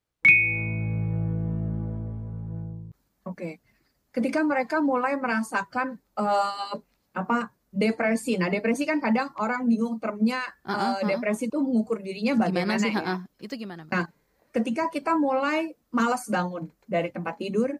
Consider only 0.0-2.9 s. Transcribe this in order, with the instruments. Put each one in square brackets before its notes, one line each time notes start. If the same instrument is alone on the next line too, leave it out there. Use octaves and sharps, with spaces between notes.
[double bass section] A1 E3 [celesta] C#7 D#7